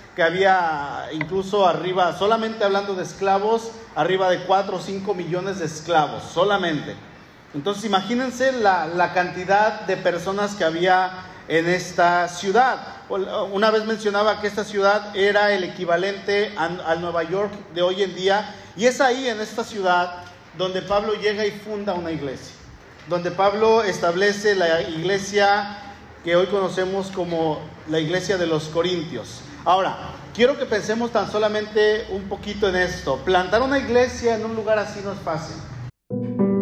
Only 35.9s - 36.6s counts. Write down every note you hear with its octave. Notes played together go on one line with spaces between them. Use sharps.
A#2 G3 B3
G3 G4